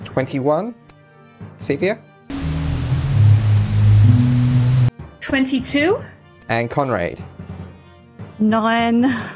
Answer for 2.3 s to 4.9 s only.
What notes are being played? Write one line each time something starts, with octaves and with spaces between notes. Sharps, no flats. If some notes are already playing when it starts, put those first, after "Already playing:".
Already playing: C#4
D#2
E1
C#3
G#2
G#2
G#1
G#2
B2 B3
B2
B2
B2